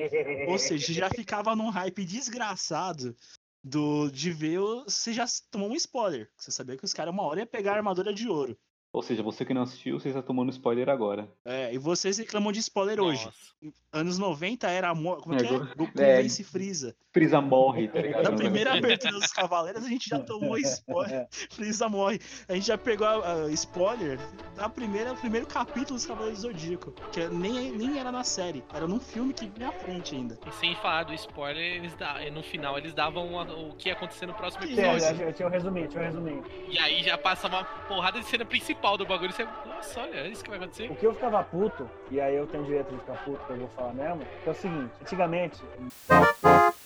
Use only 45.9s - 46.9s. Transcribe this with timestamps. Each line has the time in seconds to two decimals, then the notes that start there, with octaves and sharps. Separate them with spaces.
46.10 F2 D3 F3 C5 D#5
46.21 A#4 D5
46.44 F2 D3 F3 F4 G#4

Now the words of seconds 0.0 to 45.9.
Ou seja, já ficava num hype desgraçado do, de ver. Você já tomou um spoiler. Você sabia que os caras uma hora ia pegar a armadura de ouro. Ou seja, você que não assistiu, você está tomando spoiler agora. É, e vocês reclamam de spoiler hoje. Nossa. Anos 90 era amor. Como é que é? Goku é. vence Freeza. Frieza morre, tá ligado? Na primeira abertura dos Cavaleiros, a gente já tomou spoiler. Freeza morre. A gente já pegou a, a spoiler da primeira, primeiro capítulo dos Cavaleiros do Zodíaco. Que é- nem, nem era na série. Era num filme que vinha à frente ainda. E sem falar do spoiler, eles da... no final eles davam a- o que ia acontecer no próximo Sério, episódio. eu- eu tinha um resuminho, tinha um resuminho. E aí já passa uma porrada de cena principal do bagulho. Você, nossa, olha, é isso que vai acontecer. O que eu ficava puto, e aí eu tenho direito de ficar puto, que eu vou falar mesmo, é o seguinte, antigamente,